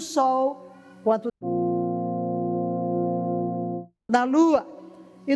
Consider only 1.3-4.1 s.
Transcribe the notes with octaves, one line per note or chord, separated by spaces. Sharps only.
A#2 F3 C4 F4